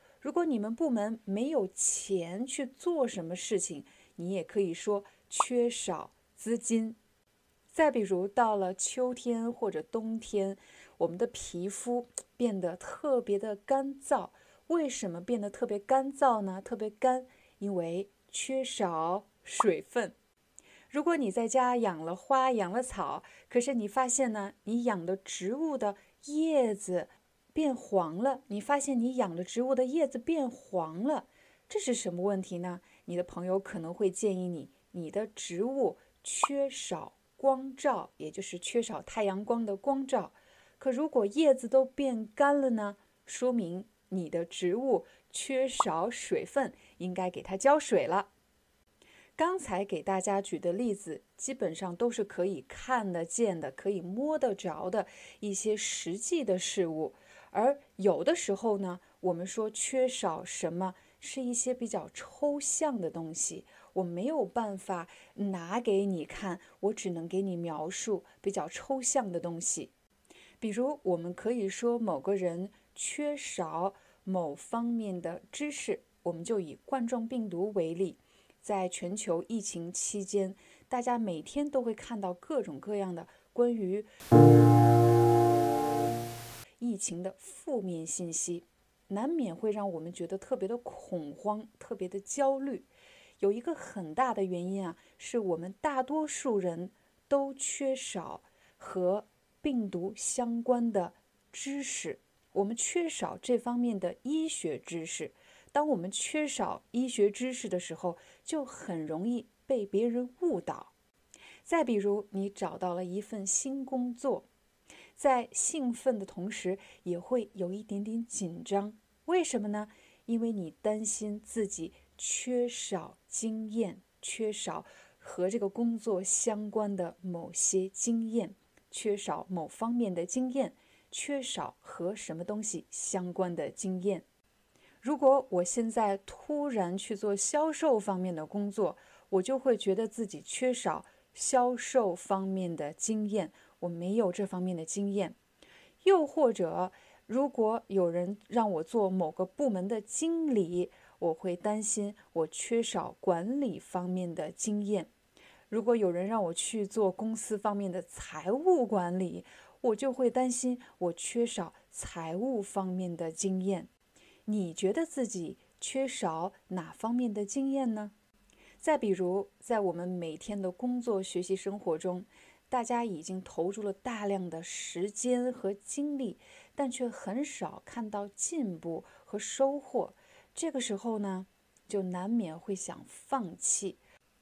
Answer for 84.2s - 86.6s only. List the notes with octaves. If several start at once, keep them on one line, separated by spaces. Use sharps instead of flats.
A#2 D3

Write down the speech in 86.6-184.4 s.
疫情的负面信息。难免会让我们觉得特别的恐慌，特别的焦虑。有一个很大的原因啊，是我们大多数人都缺少和病毒相关的知识，我们缺少这方面的医学知识。当我们缺少医学知识的时候，就很容易被别人误导。再比如，你找到了一份新工作，在兴奋的同时，也会有一点点紧张。为什么呢？因为你担心自己缺少经验，缺少和这个工作相关的某些经验，缺少某方面的经验，缺少和什么东西相关的经验。如果我现在突然去做销售方面的工作，我就会觉得自己缺少销售方面的经验，我没有这方面的经验。又或者，如果有人让我做某个部门的经理，我会担心我缺少管理方面的经验；如果有人让我去做公司方面的财务管理，我就会担心我缺少财务方面的经验。你觉得自己缺少哪方面的经验呢？再比如，在我们每天的工作、学习、生活中，大家已经投入了大量的时间和精力，但却很少看到进步和收获。这个时候呢，就难免会想放弃。